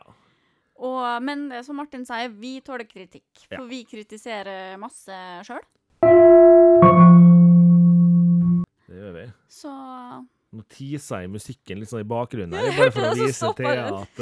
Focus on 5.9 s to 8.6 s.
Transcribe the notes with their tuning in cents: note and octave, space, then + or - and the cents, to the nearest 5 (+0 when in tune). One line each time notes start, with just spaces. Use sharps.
F4 +0 E5 +0
F3 -15 C#6 +0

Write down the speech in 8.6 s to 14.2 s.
Det gjør vi. Så Nå teaser jeg musikken litt sånn i bakgrunnen her, bare for å vise til at